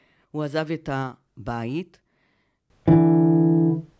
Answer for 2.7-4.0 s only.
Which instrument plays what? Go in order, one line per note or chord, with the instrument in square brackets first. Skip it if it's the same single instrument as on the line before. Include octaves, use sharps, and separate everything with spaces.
[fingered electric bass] D3 E3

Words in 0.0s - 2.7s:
הוא עזב את הבית,